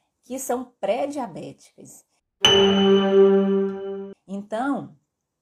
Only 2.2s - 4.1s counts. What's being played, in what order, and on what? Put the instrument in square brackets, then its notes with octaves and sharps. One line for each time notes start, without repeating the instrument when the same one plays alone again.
[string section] G3 [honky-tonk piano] F#7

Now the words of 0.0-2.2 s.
que são pré-diabéticas.